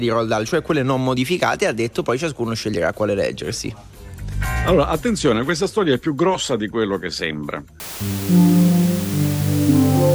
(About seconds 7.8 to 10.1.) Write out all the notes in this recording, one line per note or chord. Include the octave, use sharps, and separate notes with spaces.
G2
F3
G2
G2
D3
G2
D3 C4
F3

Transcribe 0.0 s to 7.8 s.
di Roald Dahl, cioè quelle non modificate, ha detto poi ciascuno sceglierà quale leggersi. Allora, attenzione, questa storia è più grossa di quello che sembra